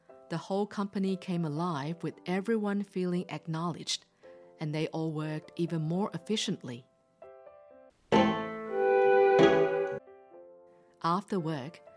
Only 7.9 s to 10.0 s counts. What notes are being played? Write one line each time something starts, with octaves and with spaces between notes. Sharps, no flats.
A1 A3 C4 A4
G4 B4
E3 C#4 G#4